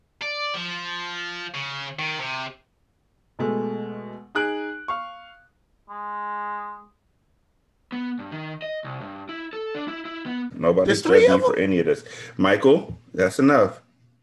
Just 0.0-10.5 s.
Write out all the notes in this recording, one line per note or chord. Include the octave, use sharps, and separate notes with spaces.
D5
F3
C#3
D#3
C3
B2 G#3 A3
D#4 G#4 F#6 D7
F5 C#6
G#3
B3
G2
D#3
D#5
C2
G2
E4
A4
D4
E4
E4
B3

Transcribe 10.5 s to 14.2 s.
Nobody's judging you for any of this. Michael, that's enough.